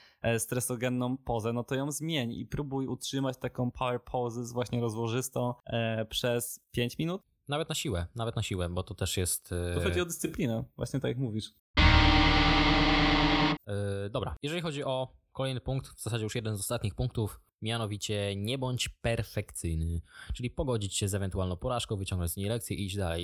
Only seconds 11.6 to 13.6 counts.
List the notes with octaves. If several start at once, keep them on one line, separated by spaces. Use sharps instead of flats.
D1 E2 D3 D#3